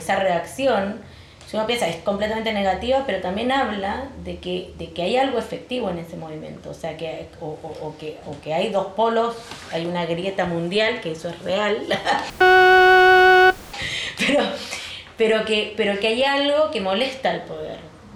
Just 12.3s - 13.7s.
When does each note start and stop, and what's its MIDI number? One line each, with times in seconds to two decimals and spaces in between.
12.41 13.50 66